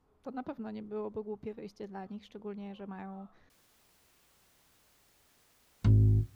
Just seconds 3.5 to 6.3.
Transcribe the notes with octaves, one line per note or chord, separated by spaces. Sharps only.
G#1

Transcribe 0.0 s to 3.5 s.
to na pewno nie byłoby głupie wyjście dla nich, szczególnie, że mają,